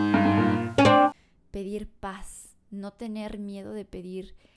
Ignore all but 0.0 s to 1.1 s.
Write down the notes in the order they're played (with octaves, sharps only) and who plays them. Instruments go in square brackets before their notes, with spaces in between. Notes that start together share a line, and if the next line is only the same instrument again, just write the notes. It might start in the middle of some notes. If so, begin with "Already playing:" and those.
Already playing: [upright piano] G#2
G2
G#2
A#2
[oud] C#4
C4 D4